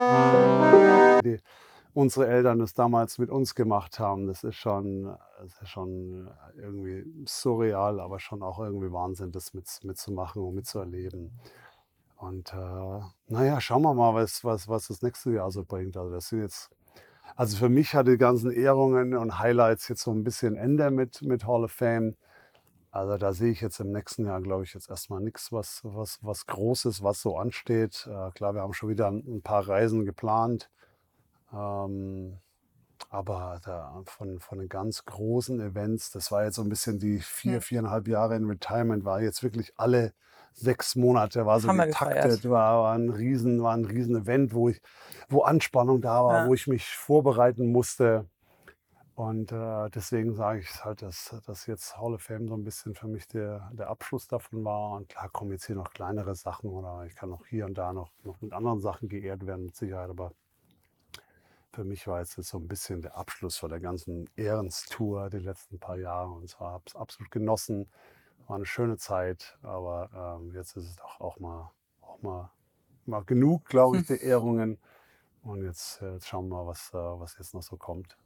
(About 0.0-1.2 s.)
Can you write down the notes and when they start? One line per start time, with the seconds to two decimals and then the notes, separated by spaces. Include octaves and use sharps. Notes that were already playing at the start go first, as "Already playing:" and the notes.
Already playing: B3
0.08 C3
0.33 G3 B4
0.59 D#4
0.73 G4
0.85 B3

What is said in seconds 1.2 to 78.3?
die unsere Eltern das damals mit uns gemacht haben. Das ist schon, das ist schon irgendwie surreal, aber schon auch irgendwie Wahnsinn, das mit, mitzumachen und mitzuerleben. Und äh, naja, schauen wir mal, was, was, was das nächste Jahr so bringt. Also das sind jetzt, also für mich hat die ganzen Ehrungen und Highlights jetzt so ein bisschen Ende mit, mit Hall of Fame. Also da sehe ich jetzt im nächsten Jahr, glaube ich, jetzt erstmal nichts, was, was, was Großes, was so ansteht. Äh, klar, wir haben schon wieder ein paar Reisen geplant. Ähm, aber da von, von den ganz großen Events, das war jetzt so ein bisschen die vier, viereinhalb Jahre in Retirement, war jetzt wirklich alle sechs Monate, war so Haben getaktet, war, war, ein riesen, war ein riesen Event, wo ich, wo Anspannung da war, ja. wo ich mich vorbereiten musste. Und äh, deswegen sage ich halt, dass, dass jetzt Hall of Fame so ein bisschen für mich der, der Abschluss davon war. Und klar kommen jetzt hier noch kleinere Sachen oder ich kann auch hier und da noch, noch mit anderen Sachen geehrt werden, mit Sicherheit. Aber für mich war jetzt so ein bisschen der Abschluss von der ganzen Ehrenstour die letzten paar Jahre. Und zwar habe ich es absolut genossen. War eine schöne Zeit, aber ähm, jetzt ist es doch auch mal, auch mal, mal genug, glaube ich, der Ehrungen. Und jetzt, jetzt schauen wir mal, was, äh, was jetzt noch so kommt.